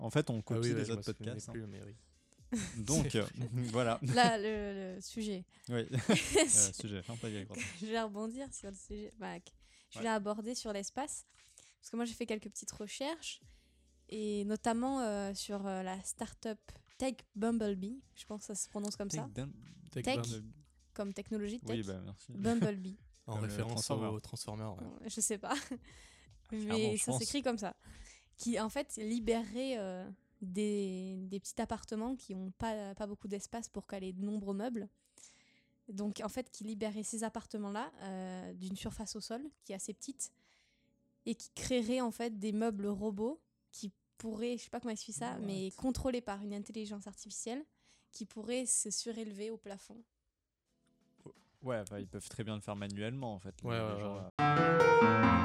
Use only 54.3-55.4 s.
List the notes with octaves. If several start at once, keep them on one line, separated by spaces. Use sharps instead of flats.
D3
E3
A#4
A2
F2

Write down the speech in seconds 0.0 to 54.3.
En fait, on Ah copie oui, ouais, les autres podcasts. hein. plus, mais oui. Donc, euh, voilà. Là, le, le sujet. Oui. Euh, sujet. Je vais rebondir sur le sujet. bah, je Ouais. vais aborder sur l'espace. Parce que moi, j'ai fait quelques petites recherches. Et notamment euh, sur euh, la start-up Tech Bumblebee. Je pense que ça se prononce comme ça. Tech Tech Tech. Bumble- Comme technologie tech. Oui, bah merci. Bumblebee. En Comme le référence Transformer. au Transformer. ouais. je sais pas. Mais ça pense. s'écrit comme ça. Qui en fait libérerait euh, des, des petits appartements qui n'ont pas, pas beaucoup d'espace pour caler de nombreux meubles. Donc en fait qui libérerait ces appartements-là euh, d'une surface au sol qui est assez petite et qui créerait en fait des meubles robots qui pourraient, je sais pas comment expliquer ça, What? mais contrôlés par une intelligence artificielle qui pourrait se surélever au plafond. Ouais, bah, ils peuvent très bien le faire manuellement en fait. Ouais, ouais, ouais.